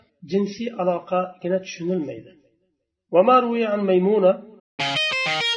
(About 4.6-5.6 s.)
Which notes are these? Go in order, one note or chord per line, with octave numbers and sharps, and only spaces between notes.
C#3
D#5
C5
D#3
A#4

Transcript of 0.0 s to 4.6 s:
jinsiy aloqagina tushunilmaydi وما روي عن ميمونة